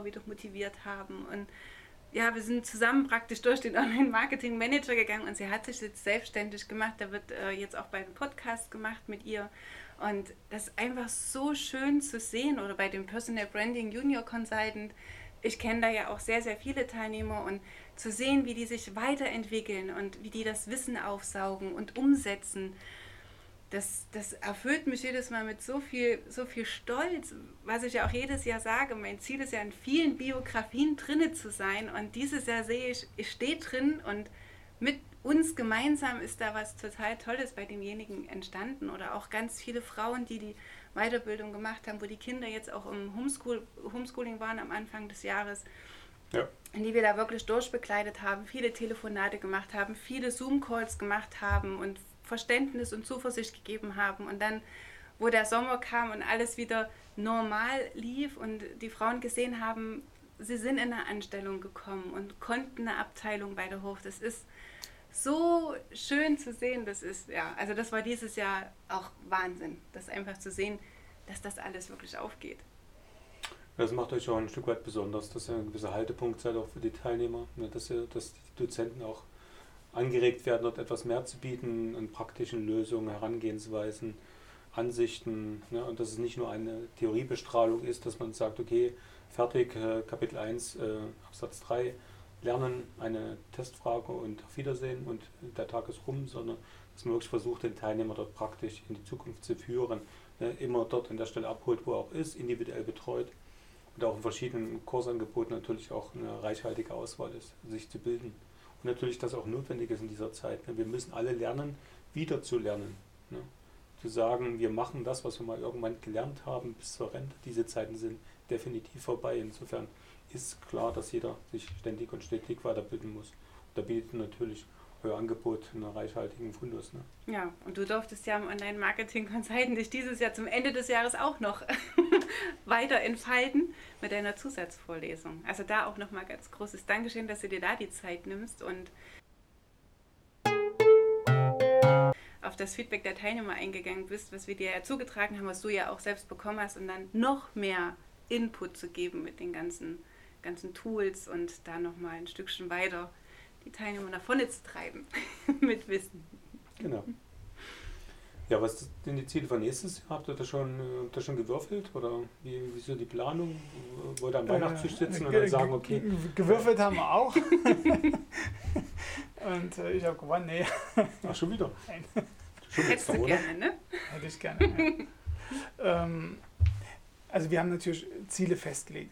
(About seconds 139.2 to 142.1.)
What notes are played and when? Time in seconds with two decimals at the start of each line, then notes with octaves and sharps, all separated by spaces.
140.45 G#4
140.80 A4
141.27 C3
141.60 C4
141.82 C#3